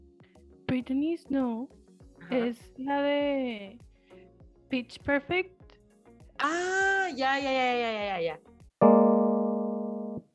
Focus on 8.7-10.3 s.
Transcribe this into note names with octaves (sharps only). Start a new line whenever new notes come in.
G#3 A#3 D5